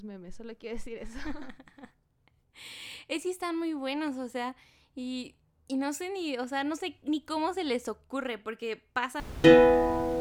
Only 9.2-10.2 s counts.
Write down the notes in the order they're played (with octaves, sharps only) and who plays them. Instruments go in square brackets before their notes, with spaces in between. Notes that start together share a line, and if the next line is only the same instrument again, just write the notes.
[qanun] E3 B3 B4 D#5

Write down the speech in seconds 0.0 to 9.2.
memes, solo quiero decir eso. es que están muy buenos, o sea, y, y no sé ni, o sea, no sé ni cómo se les ocurre, porque pasa,